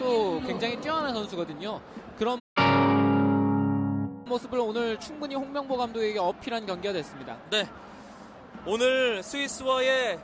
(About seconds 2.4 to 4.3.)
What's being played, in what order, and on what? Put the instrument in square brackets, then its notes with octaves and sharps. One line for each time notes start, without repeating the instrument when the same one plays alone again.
[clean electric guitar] C#2 G#2 C#3 F#3 A#4 D5